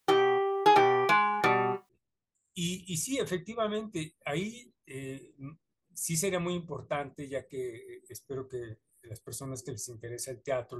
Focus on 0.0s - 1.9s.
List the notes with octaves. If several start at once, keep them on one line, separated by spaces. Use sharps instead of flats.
B2 G4
G#4
B2 G4
G#3
B2 G3